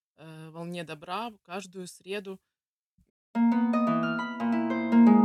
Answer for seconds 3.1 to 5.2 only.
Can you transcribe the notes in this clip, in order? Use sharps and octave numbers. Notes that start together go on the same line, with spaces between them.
A#3
B3
D#5
E3
F6
B5
A#2
E4
C5
A#3
G#3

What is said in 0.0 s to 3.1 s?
э, волне добра каждую среду